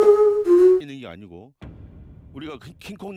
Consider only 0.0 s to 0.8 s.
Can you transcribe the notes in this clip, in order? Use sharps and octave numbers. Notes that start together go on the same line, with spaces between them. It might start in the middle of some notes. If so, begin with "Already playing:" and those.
Already playing: G#4
F4
F#4